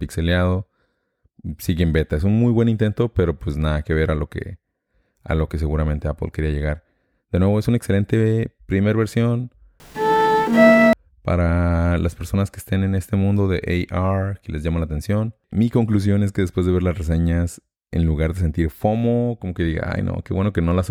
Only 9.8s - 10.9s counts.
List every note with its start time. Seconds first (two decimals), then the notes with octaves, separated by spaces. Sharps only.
9.99 A4
10.51 A#3 E5